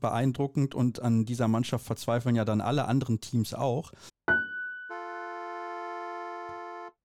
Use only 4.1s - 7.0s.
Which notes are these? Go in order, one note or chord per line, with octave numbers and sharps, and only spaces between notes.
F#6
F4 A4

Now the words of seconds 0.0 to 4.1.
beeindruckend und an dieser Mannschaft verzweifeln ja dann alle anderen Teams auch.